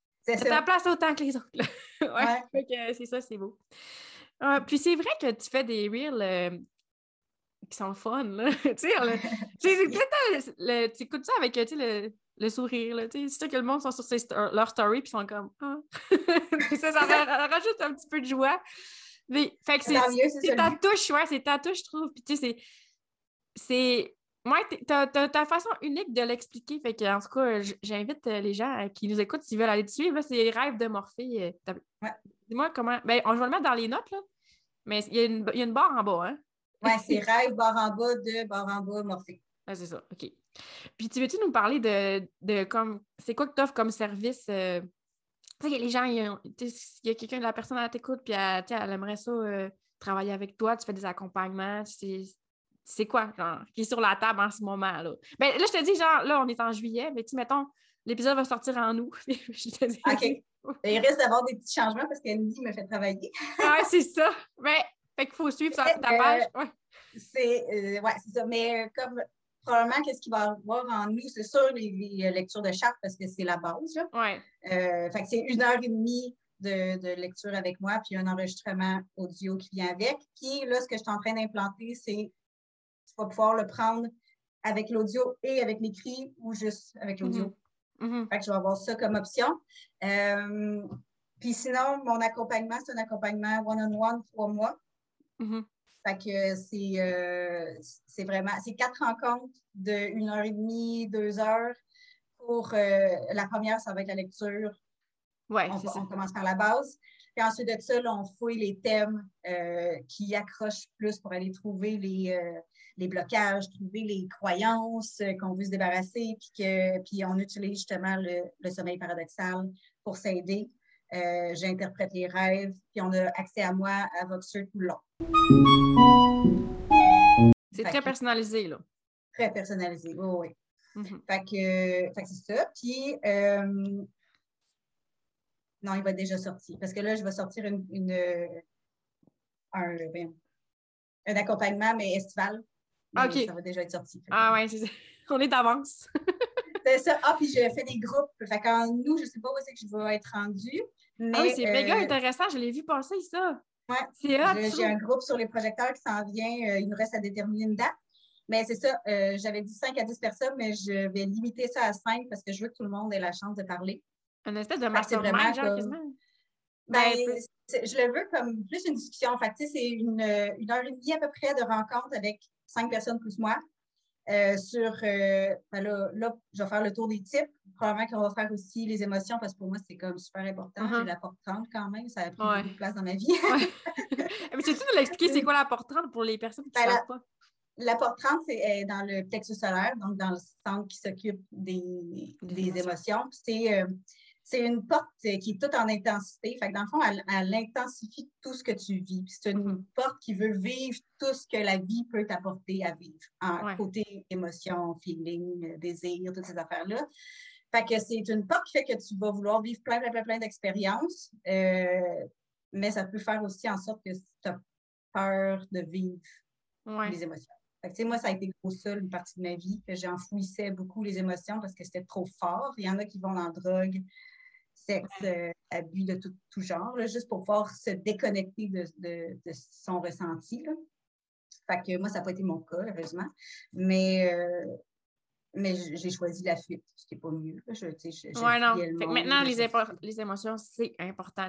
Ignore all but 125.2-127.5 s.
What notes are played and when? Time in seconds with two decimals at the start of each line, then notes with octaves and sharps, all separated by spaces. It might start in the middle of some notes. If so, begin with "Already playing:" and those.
Already playing: E4
125.34 D#6
125.50 C#3
125.65 C#6
125.96 B3 B5
126.44 F#3
126.90 D#4 G#5
127.00 F#5
127.10 G#5
127.37 A#2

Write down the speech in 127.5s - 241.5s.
C'est très personnalisé, là. Très personnalisé, oui, oui. Mm-hmm. Fait que, que c'est ça. Puis, euh, non, il va déjà sortir. Parce que là, je vais sortir une, une un, ben, un accompagnement, mais estival. Ah, OK. Ça va déjà être sorti. Ah ouais, c'est ça. On est d'avance. c'est ça. Ah, puis je fais des groupes. Fait qu'en nous, je ne sais pas où c'est que je vais être rendue. Mais, ah oui, c'est méga intéressant. Je l'ai vu passer, ça. Ouais. J'ai un groupe sur les projecteurs qui s'en vient. il nous reste à déterminer une date. Mais c'est ça, j'avais dit 5 à 10 personnes, mais je vais limiter ça à 5 parce que je veux que tout le monde ait la chance de parler. Un espèce de mastermind, genre, comme... Ben, je le veux comme plus une discussion. En fait, c'est une, une, heure et demie à peu près de rencontre avec cinq personnes plus moi. Euh, sur, euh, ben là, là, je vais faire le tour des types. Probablement qu'on va faire aussi les émotions parce que pour moi, c'est comme super important. Uh-huh. J'ai la porte 30 quand même. Ça a pris beaucoup de place dans ma vie. Mais tu veux l'expliquer, c'est quoi la porte 30 pour les personnes qui ne ben, savent pas? La porte 30, c'est dans le plexus solaire, donc dans le centre qui s'occupe des, des, émotions. C'est euh, c'est une porte qui est toute en intensité. Fait que dans le fond, elle, intensifie tout ce que tu vis. C'est une mm-hmm. porte qui veut vivre tout ce que la vie peut t'apporter à vivre, en côté émotion, feeling, désir, toutes ces affaires-là. Fait que c'est une porte qui fait que tu vas vouloir vivre plein, plein, plein, plein d'expériences, euh, mais ça peut faire aussi en sorte que tu as peur de vivre les émotions. Fait que, moi, ça a été gros ça, une partie de ma vie, que j'enfouissais beaucoup les émotions parce que c'était trop fort. Il y en a qui vont dans la drogue, sexe, euh, abus de tout, genre, juste pour pouvoir se déconnecter de, son ressenti. Fait que moi, ça n'a pas été mon cas, heureusement. Mais, euh, mais j'ai choisi la fuite, ce qui n'est pas mieux. Je, ouais, non. Fait que maintenant, les, les, émotions, c'est important.